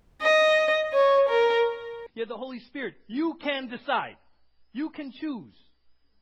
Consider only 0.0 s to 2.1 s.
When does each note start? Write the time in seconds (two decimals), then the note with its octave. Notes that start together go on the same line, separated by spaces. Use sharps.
0.22 D#5
0.93 C#5
1.29 A#4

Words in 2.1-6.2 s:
You have the Holy Spirit. You can decide. You can choose.